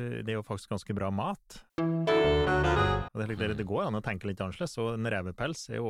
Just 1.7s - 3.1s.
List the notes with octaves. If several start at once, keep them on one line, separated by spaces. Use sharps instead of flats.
E3
F#2 D3 E4 A4
D2
D2 F#3
F#2 D3 F3
G1 F#3 G#4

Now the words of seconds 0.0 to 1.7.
er jo- faktisk ganske bra mat.